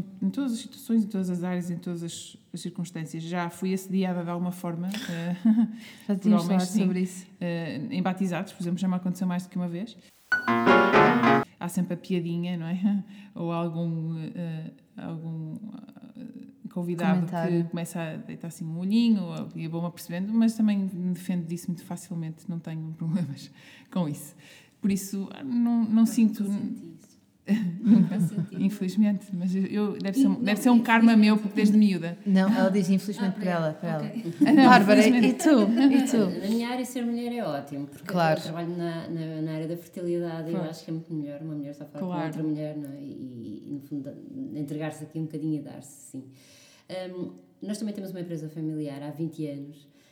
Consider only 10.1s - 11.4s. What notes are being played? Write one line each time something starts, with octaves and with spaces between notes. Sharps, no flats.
F#6
A#2
F#3 G3 A#3 F4 G#4 C#5
D3 F3 F#3 G#3 A3
B2 A#3
A#2 C#3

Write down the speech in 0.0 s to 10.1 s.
em todas as situações, em todas as áreas, em todas as, as circunstâncias. Já fui assediada de alguma forma. Já por homens, sim. sobre isso. Eh, em batizados, por exemplo, já me aconteceu mais do que uma vez.